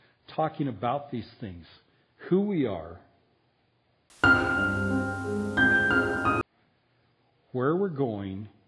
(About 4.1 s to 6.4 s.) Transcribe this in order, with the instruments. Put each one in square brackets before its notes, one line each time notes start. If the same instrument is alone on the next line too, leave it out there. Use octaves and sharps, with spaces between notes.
[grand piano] C4 [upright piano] F6
[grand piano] G2
C4
G#3
[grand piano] C4 [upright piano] G6
[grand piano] C4 [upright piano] F6
[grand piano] C4 [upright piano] D#6